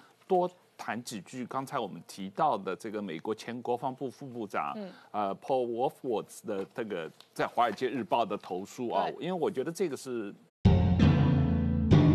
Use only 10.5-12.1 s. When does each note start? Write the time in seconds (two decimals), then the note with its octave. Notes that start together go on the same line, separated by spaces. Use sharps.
10.65 F2
10.99 E2 C#3 A3 B3
11.91 E2 D#3 D4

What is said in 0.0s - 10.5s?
多谈几句刚才我们提到的这个美国前国防部副部长 呃 Paul Wolfowitz 的这个在《华尔街日报》的投诉啊，因为我觉得这个是